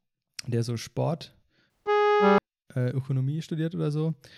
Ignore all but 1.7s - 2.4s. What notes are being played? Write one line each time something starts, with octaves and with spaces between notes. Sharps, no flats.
G#4
G3